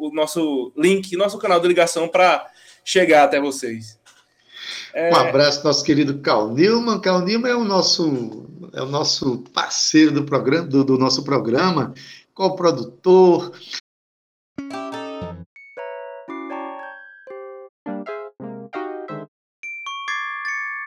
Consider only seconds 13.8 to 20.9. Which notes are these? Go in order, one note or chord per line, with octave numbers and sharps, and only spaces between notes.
C#4
E4 G4
D#4 A4
F2 E3
C#7
B4 C#5 E5 A#5
C#4 E4 F#4 D6 C7
C#5 D5 G5 A5 A#5 C#6
G6 G#6
G4 C5
G3 A#3 D4
G#4 C5 E5 F5
C3 G#3 A#3
D#4 F#4 G4 D#5 F5 G5
D3 D#3 G#3 C5 E5
D7
C#6
D6 G#6 A6 C7
A6 C#7